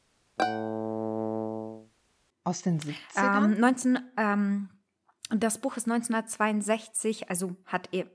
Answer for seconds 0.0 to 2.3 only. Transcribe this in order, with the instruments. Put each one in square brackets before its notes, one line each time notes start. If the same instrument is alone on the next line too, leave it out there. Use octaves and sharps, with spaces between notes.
[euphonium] A2 [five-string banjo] F#5 G5